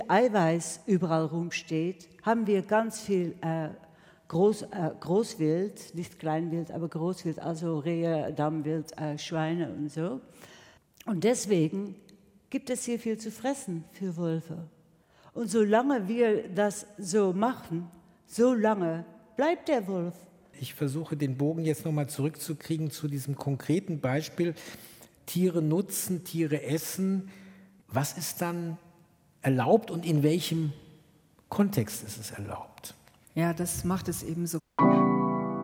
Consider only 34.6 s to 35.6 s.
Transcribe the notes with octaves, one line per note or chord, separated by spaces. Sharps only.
C#3 E3 G3 B3 B5 C#6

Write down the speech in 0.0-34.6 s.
Eiweiß überall rumsteht, haben wir ganz viel äh, Groß, äh, Großwild, nicht Kleinwild, aber Großwild, also Rehe, Dammwild, äh, Schweine und so. Und deswegen gibt es hier viel zu fressen für Wölfe. Und solange wir das so machen, so lange bleibt der Wolf. Ich versuche den Bogen jetzt nochmal zurückzukriegen zu diesem konkreten Beispiel. Tiere nutzen, Tiere essen. Was ist dann erlaubt und in welchem Kontext ist es erlaubt? Ja, das macht es eben so